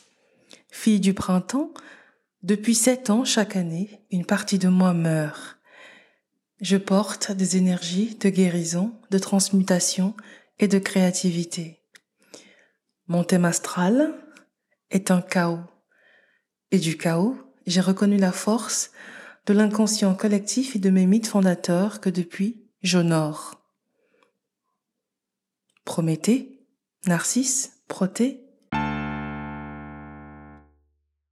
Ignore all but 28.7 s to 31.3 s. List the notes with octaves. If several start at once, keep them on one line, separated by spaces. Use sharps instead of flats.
D2 A5